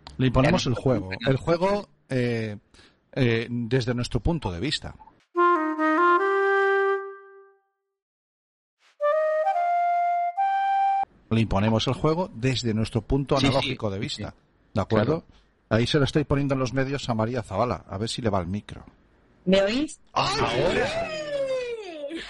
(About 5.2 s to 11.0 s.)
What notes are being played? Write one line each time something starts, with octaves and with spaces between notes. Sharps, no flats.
F4
D#4
D#4
F4
G4
D5
D#5
G5
F5
G5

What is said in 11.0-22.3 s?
Le imponemos el juego desde nuestro punto Sí, analógico sí, de vista. sí. ¿De acuerdo? Ahí se lo estoy poniendo en los medios a María Zavala. A ver si le va el micro. ¿Me oís?